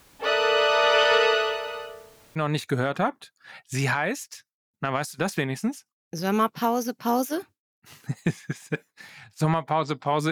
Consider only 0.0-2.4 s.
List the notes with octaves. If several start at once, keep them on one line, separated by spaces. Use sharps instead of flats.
A4 A#4 D5 E5 D#6 F#6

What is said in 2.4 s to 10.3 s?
noch nicht gehört habt. Sie heißt, na weißt du das wenigstens? Sommerpause, Pause? Sommerpause, Pause